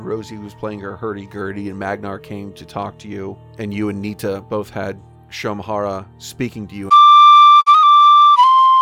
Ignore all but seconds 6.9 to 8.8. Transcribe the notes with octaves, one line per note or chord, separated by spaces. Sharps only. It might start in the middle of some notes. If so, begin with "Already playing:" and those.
D6
D6
D#6
D6
B5
C6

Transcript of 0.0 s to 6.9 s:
and Rosie was playing her hurdy gurdy, and Magnar came to talk to you, and you and Nita both had Shomhara speaking to you